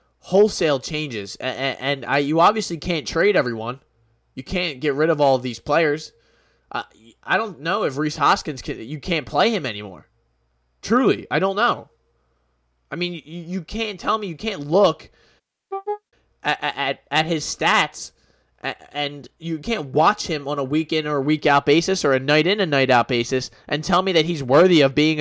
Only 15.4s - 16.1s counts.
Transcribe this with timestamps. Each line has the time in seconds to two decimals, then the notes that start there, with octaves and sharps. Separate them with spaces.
15.72 G4
15.87 G#4